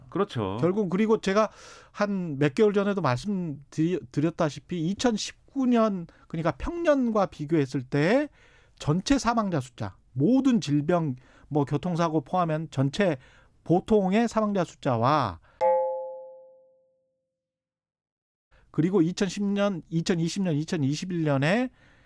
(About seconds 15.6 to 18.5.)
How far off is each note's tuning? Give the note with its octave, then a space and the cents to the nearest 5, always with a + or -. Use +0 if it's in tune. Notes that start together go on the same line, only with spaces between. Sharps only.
C5 +0 E5 -15 G#5 +45